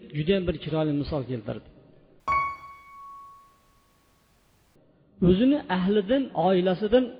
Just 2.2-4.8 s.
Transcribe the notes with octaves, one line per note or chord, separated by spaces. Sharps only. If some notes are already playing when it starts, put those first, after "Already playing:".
C#6 C#7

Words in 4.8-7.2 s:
O'zini ahlidan oilasidan